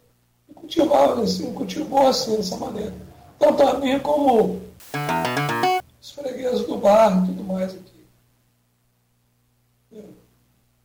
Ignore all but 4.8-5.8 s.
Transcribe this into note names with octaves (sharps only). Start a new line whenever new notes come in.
D3
E2
B2
D3
A#2
F#4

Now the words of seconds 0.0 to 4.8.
E cultivava assim, cultivou assim, dessa maneira. Tanto a mim como